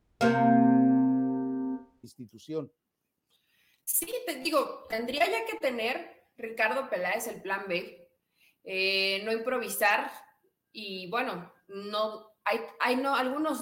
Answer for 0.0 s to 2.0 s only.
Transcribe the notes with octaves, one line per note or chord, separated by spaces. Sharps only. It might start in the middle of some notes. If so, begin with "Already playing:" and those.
C3 A#3